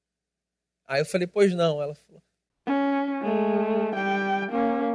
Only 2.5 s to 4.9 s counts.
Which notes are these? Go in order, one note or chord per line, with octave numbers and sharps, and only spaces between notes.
C#4
G#3 A3
G3 G5
A#3 C#4